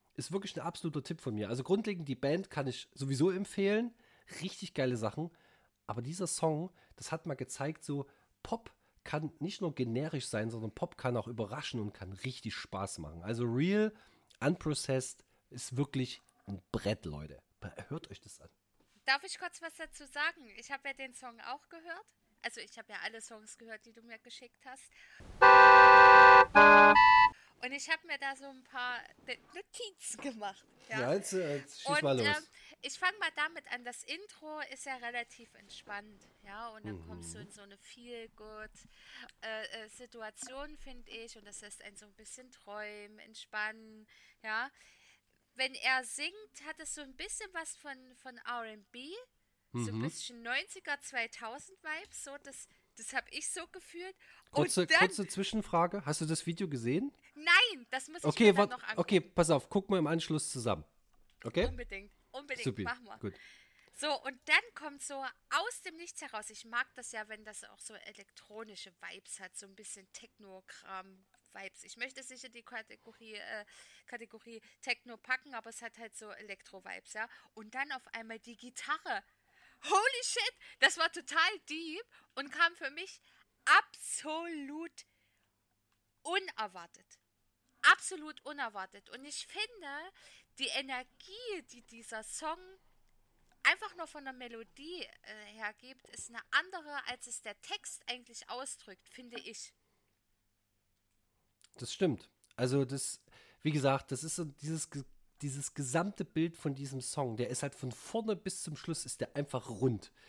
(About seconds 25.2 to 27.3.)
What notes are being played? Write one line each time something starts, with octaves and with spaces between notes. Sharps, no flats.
G4 B4 C5 A5
G#3 D4 G#5
A5 B5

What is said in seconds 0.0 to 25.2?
ist wirklich ein absoluter Tipp von mir. Also grundlegend die Band kann ich sowieso empfehlen. Richtig geile Sachen. Aber dieser Song, das hat mal gezeigt, so Pop kann nicht nur generisch sein, sondern Pop kann auch überraschen und kann richtig Spaß machen. Also Real, Unprocessed ist wirklich ein Brett, Leute. Hört euch das an. Darf ich kurz was dazu sagen? Ich habe ja den Song auch gehört. Also ich habe ja alle Songs gehört, die du mir geschickt hast.